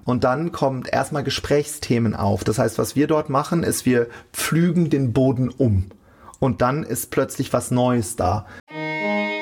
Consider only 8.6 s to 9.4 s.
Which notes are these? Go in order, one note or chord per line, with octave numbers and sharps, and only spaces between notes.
D#3 D#4
G#3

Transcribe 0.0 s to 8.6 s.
Und dann kommt erstmal Gesprächsthemen auf. Das heißt, was wir dort machen, ist, wir pflügen den Boden um und dann ist plötzlich was Neues da.